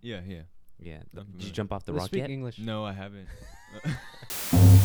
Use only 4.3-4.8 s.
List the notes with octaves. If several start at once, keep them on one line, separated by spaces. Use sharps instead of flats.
G2 F3 C4